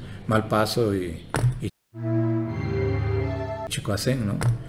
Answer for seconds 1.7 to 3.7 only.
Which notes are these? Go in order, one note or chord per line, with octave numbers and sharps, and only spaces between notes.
A#2 E4
D#2 G#2 C#3 G4 C7
E5 A5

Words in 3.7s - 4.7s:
Chicoacén, ¿no?